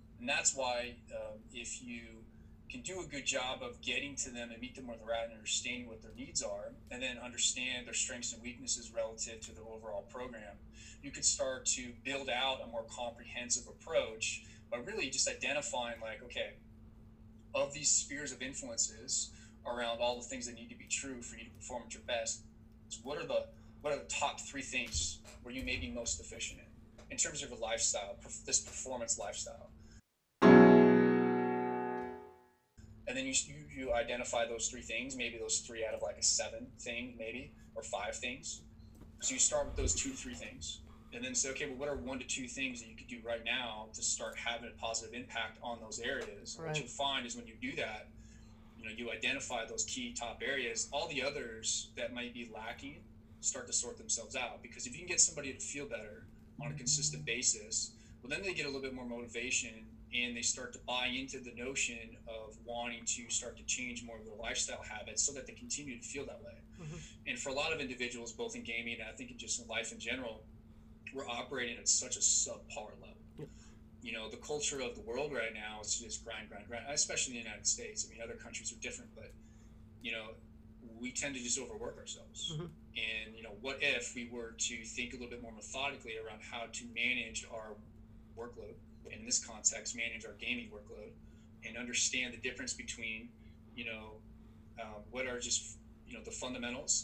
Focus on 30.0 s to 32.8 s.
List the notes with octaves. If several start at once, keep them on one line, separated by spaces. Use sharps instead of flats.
B2 F#3 G#3 C#4 E4